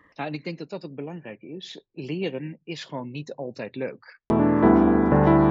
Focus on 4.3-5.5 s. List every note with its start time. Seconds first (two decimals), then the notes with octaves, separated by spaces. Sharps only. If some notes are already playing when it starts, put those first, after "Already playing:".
Already playing: E2 B2 A3 E4
4.39 D4
4.62 D2 D3 G3 B3 E4
5.11 D2 D3 G3 D4
5.27 E4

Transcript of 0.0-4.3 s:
Nou, en ik denk dat dat het belangrijk is. Leren is gewoon niet altijd leuk.